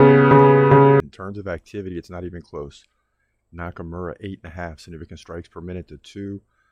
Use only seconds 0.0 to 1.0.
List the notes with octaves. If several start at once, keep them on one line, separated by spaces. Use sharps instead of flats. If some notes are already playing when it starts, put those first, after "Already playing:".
Already playing: C#3 B3
C#3
C#3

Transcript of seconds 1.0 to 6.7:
In terms of activity, it's not even close. Nakamura, eight and a half significant strikes per minute to two